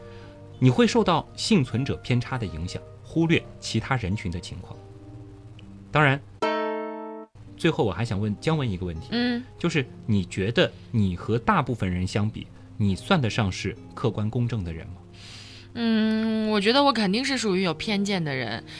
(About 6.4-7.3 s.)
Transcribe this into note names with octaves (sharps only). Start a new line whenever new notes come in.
A3 D#4 A4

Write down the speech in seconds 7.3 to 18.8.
最后我还想问姜文一个问题，嗯，就是你觉得你和大部分人相比，你算得上是客观公正的人吗？嗯，我觉得我肯定是属于有偏见的人，